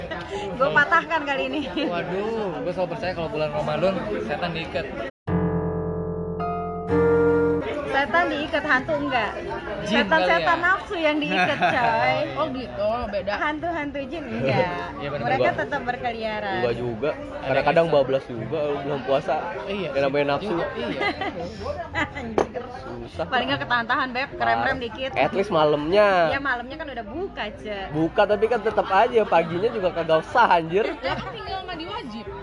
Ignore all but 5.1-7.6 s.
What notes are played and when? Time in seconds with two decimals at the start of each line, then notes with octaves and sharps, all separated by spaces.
5.27 F1 E3
6.40 F5 D#6 F6
6.89 F1 D4 A#4